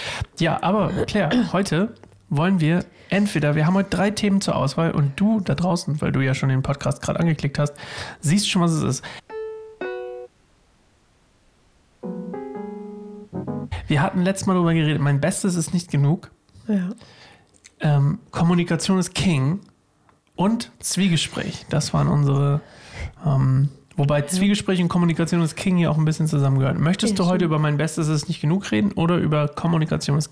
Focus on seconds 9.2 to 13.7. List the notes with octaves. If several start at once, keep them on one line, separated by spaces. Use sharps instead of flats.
A4
F#4 B4
F3 F#3 G#3 A#3 B4
C4 G4 G#4
G3 A3 G#4
F#2 C3 F3 F#3 G#3 D#4
G2 D3 G#3 A#3 B3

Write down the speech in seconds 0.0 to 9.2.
Ja, aber Claire, heute wollen wir entweder, wir haben heute drei Themen zur Auswahl und du da draußen, weil du ja schon den Podcast gerade angeklickt hast, siehst schon, was es ist.